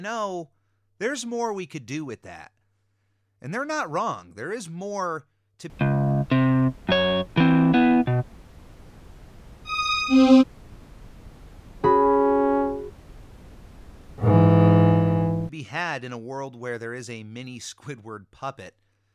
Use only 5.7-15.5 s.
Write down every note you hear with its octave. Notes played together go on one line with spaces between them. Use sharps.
C#2
C3
F#2 C#5
E3 C4
B3 E4
B2
D#6
C4
C#4 F#4 G#4 B5
G#2 E3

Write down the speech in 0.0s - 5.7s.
know, there's more we could do with that. And they're not wrong. There is more to